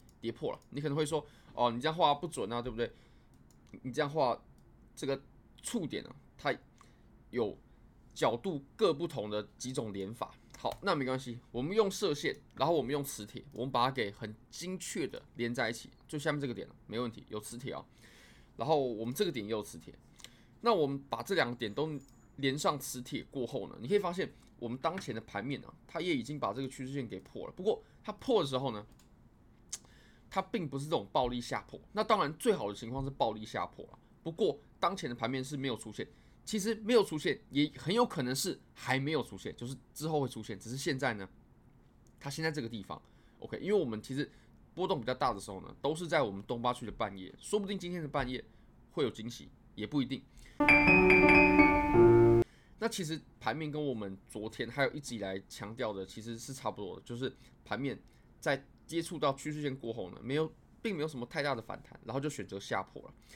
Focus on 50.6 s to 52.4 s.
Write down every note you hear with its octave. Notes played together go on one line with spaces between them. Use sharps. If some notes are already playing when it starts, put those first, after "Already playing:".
Already playing: D4
D7
F#3 D#7
D7
D4
D7
D#7
D4 C#7
A#2